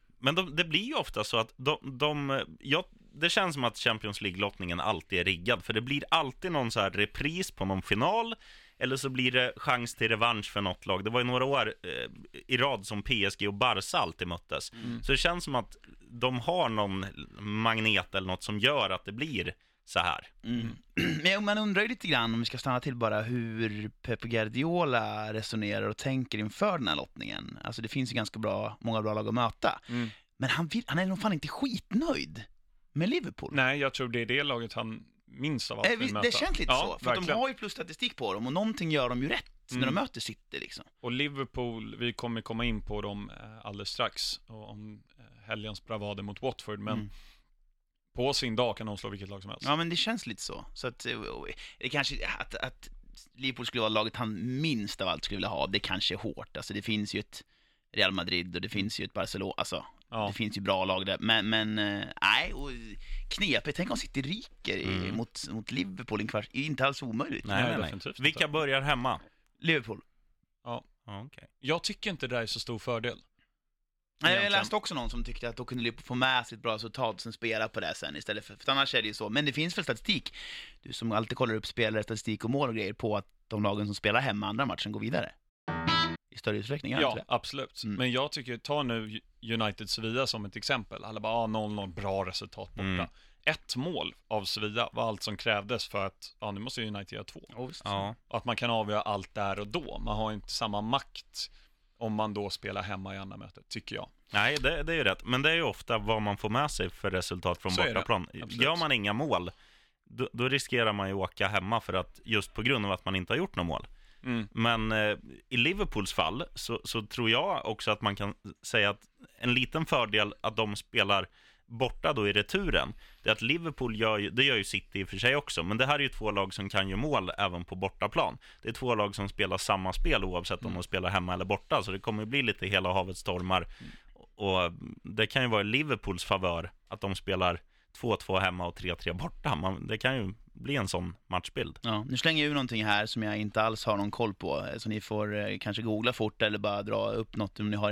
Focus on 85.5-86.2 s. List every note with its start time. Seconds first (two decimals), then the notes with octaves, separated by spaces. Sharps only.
85.68 E2
85.88 E4